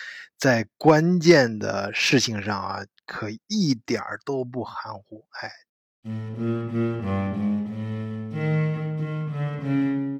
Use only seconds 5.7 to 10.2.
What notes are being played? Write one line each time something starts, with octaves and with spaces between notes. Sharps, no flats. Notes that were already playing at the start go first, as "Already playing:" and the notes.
A2
A#2
A#2
G2
G#2
A2
D#3
D#3
D3
C#3